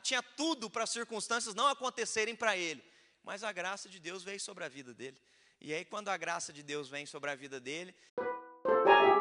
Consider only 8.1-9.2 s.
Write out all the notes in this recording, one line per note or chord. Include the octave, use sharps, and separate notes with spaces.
B4
A4 C5
G4 C#5 D5 G#5 A#5
G4 G#4 E5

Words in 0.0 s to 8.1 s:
tinha tudo para as circunstâncias não acontecerem para ele. Mas a graça de Deus veio sobre a vida dele. E aí, quando a graça de Deus vem sobre a vida dele,